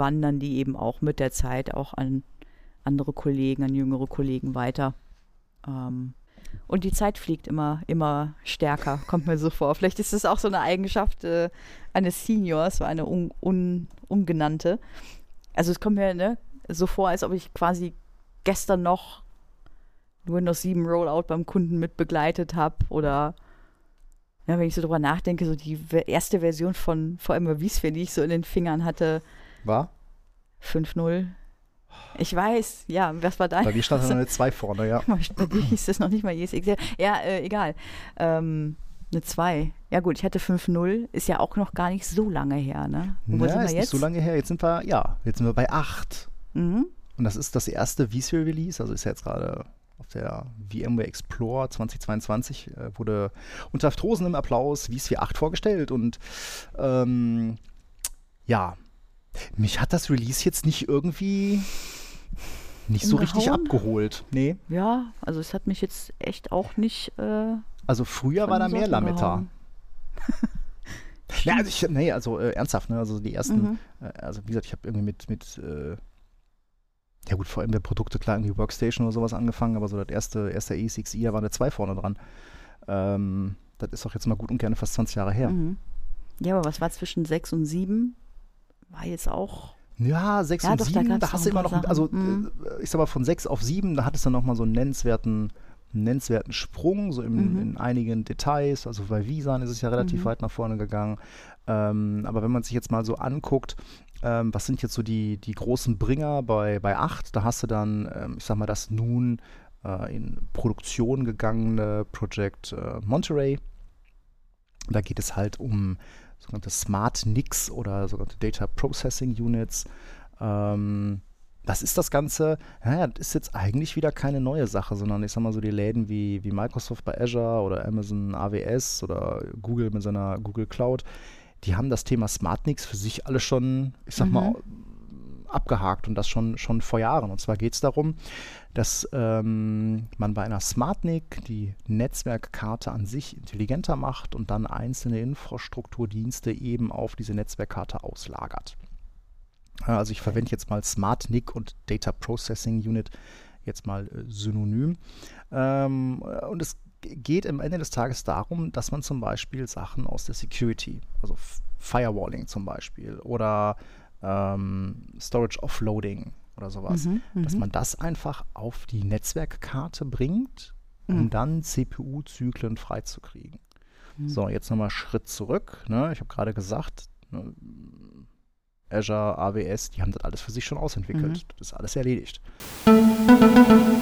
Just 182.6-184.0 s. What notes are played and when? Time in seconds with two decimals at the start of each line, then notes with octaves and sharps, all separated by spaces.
182.87 A3
183.29 B3
183.42 A3
183.56 B3
183.70 A3